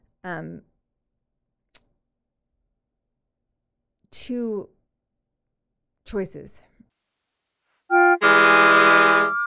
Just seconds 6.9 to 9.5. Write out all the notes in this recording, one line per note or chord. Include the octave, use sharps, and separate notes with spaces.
F4 G5 F6
E3 G3 G#3 D6 F6